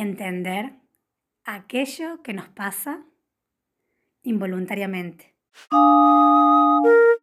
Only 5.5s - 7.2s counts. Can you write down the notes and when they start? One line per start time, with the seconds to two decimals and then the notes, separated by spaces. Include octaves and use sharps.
5.72 D4 F5 G#5 D#6
6.84 A#4